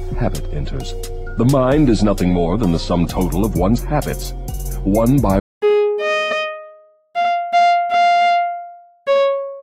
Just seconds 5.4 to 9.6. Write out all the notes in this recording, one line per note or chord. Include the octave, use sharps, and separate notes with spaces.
G#4
D#5
F5
F5
F5
C#5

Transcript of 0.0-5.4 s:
of habit enters. The mind is nothing more than the sum total of one's habits. One by